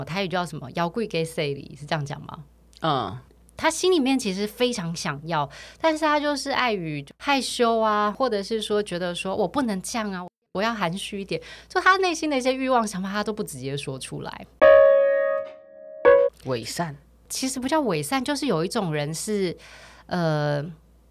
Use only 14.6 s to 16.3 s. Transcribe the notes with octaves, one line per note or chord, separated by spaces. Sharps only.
C#5 D#5
B4 C#5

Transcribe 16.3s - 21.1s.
伪善，其实不叫伪善，就是有一种人是，呃。